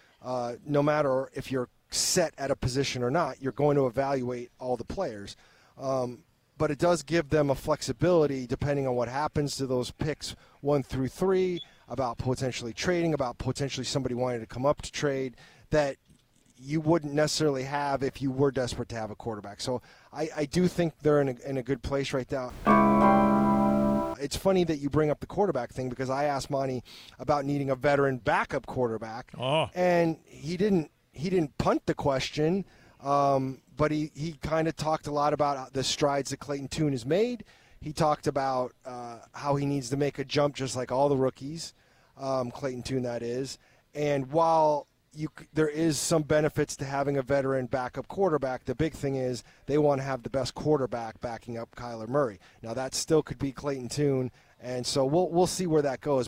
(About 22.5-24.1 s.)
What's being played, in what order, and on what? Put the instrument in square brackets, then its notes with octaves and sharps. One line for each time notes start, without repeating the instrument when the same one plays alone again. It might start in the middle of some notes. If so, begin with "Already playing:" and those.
[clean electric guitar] C#2 [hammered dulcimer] E4 C#6 D6
[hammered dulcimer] G3 G5 C6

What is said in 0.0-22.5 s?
Uh, no matter if you're set at a position or not. You're going to evaluate all the players. Um, but it does give them a flexibility depending on what happens to those picks one through three about potentially trading, about potentially somebody wanting to come up to trade that you wouldn't necessarily have if you were desperate to have a quarterback. So I, I do think they're in a, in a good place right now.